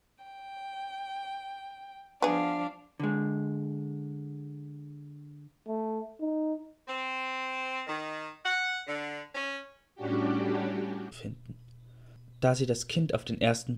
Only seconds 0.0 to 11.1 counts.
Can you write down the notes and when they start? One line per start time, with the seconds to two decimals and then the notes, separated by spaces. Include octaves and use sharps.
0.24 G5
2.22 F3 B3 D4 G#4 F5
3.00 D3 G#3
5.68 A3
6.20 D#4
6.88 C4
7.87 D#3
8.45 F#5
8.87 D3
9.34 C#4
9.95 A2 G3 C#4 D4 F#4 G4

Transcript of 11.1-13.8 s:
finden. Da sie das Kind auf den ersten